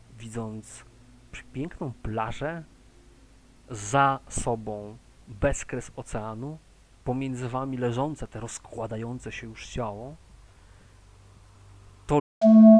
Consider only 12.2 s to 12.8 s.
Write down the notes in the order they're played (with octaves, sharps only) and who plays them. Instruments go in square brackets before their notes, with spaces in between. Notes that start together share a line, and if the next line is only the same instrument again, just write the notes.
[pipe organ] A3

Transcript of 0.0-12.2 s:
widząc piękną plażę, za sobą bezkres oceanu, pomiędzy wami leżące te rozkładające się już ciało, to